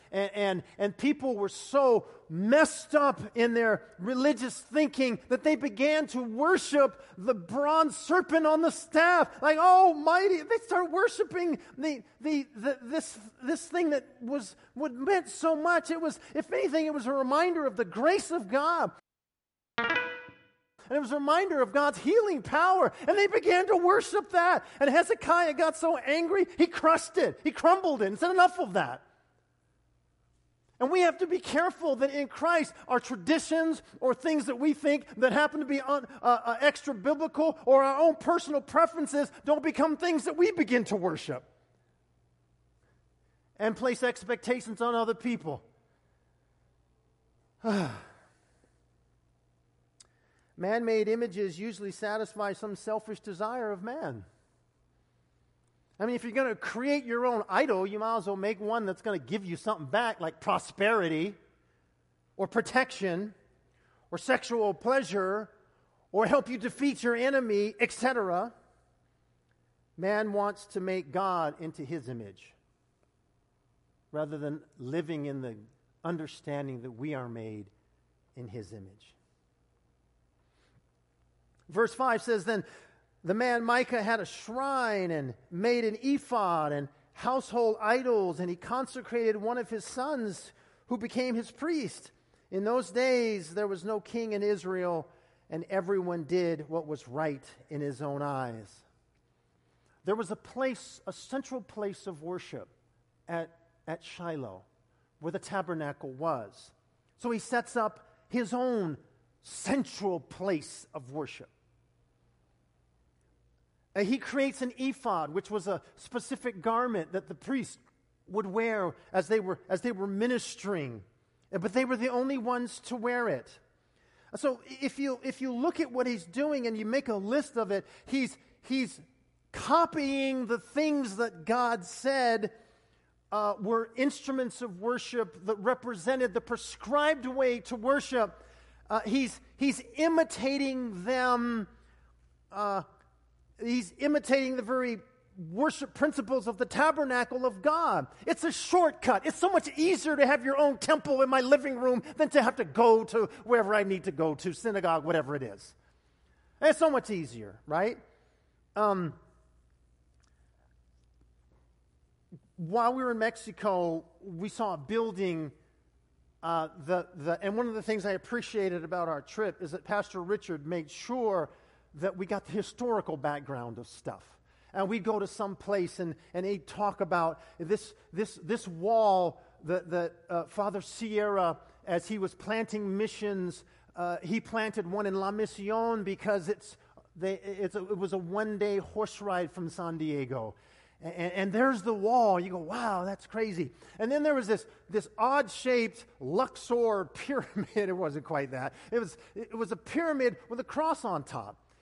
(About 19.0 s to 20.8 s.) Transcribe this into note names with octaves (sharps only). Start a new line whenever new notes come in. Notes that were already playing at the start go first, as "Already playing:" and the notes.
A#3
A#4
E4
B4